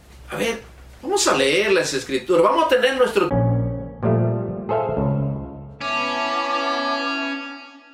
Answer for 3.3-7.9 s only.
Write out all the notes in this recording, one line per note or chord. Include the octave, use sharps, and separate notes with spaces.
A#1 C#4
A#2 F3 G3 A3
G#4 A4 C5 E5 F5
C#2
B3 C#4 E4 A5 D6